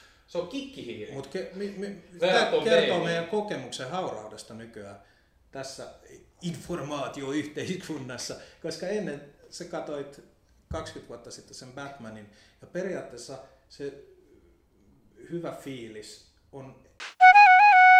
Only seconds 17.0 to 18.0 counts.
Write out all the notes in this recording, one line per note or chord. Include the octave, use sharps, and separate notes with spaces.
F#5
G#5
F#5
G#5
F#5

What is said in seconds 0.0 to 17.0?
Se on kikkihiiri. Mutta ke, mi, mi, tämä kertoo Babyin. meidän kokemuksen hauraudesta nykyään tässä informaatioyhteiskunnassa, koska ennen sä katsoit 20 vuotta sitten sen Batmanin ja periaatteessa se hyvä fiilis on